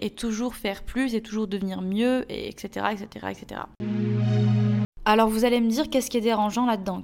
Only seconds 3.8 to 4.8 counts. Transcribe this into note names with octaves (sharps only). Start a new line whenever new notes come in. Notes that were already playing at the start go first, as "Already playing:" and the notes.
Already playing: A#2 G#3
D#5 F#5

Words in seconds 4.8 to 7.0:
Alors vous allez me dire qu'est-ce qui est dérangeant là-dedans?